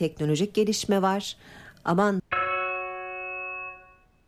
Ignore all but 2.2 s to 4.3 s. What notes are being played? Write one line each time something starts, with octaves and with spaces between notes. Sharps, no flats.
F#4 C#5 E6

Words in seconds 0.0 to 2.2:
teknolojik gelişme var. Aman